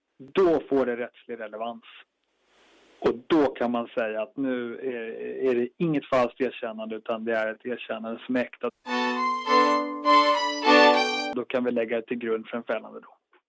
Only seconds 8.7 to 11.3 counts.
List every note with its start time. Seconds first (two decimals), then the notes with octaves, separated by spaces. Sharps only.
8.87 B3 F#4 A4 A5
9.17 C6
9.46 B3 D4 A4 C6
10.05 D4 A4 C6
10.34 B5
10.63 B3 D4 F#4 A4 A5
10.94 G5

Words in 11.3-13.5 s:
Då kan vi lägga det till grund för en fällande dom.